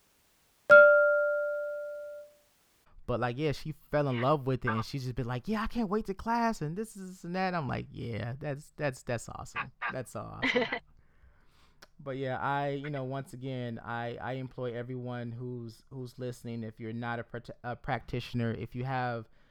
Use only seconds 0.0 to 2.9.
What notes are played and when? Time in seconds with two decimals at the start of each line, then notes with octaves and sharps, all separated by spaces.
0.70 D5 F6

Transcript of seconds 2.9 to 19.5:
But like yeah, she fell in love with it, and she's just been like, yeah, I can't wait to class, and this is and that. I'm like, yeah, that's that's that's awesome. That's awesome. but yeah, I you know once again I I employ everyone who's who's listening. If you're not a, a practitioner, if you have